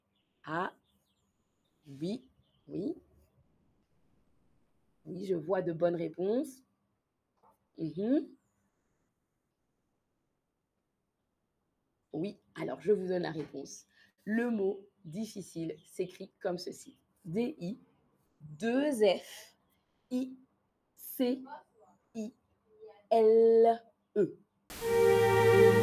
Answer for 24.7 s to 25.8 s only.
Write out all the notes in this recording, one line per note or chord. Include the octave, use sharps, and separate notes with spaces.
A2 G3 G4 A#4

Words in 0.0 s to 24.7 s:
Ah, Oui, oui. Oui, je vois de bonnes réponses. Mhm. Oui, alors je vous donne la réponse. Le mot difficile s'écrit comme ceci. D-I, 2-F, I-C, I-L-E.